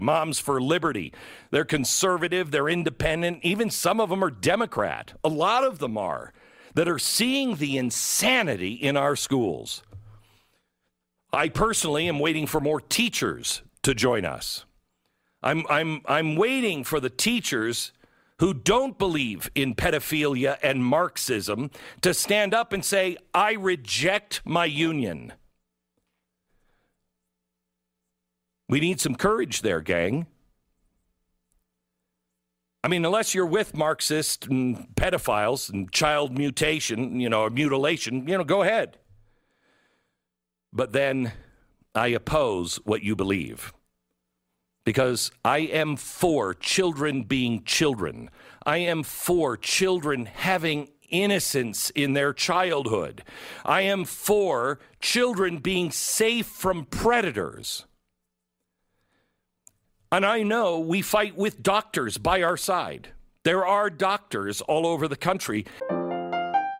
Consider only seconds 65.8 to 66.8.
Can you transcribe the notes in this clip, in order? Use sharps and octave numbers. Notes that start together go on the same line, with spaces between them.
C5
F2 F3 C4 D5
F5
F5
G5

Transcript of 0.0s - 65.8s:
moms for liberty. They're conservative, they're independent, even some of them are Democrat. A lot of them are that are seeing the insanity in our schools. I personally am waiting for more teachers to join us. I'm, I'm, I'm waiting for the teachers who don't believe in pedophilia and Marxism to stand up and say, I reject my union. We need some courage there, gang. I mean, unless you're with Marxists and pedophiles and child mutation, you know, or mutilation, you know, go ahead. But then I oppose what you believe because I am for children being children. I am for children having innocence in their childhood. I am for children being safe from predators. And I know we fight with doctors by our side. There are doctors all over the country